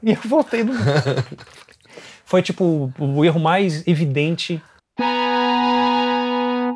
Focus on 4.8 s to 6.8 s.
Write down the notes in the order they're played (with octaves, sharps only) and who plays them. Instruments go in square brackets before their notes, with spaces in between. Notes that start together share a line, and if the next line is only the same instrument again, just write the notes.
[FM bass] B3 [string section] B4 G#5 A#5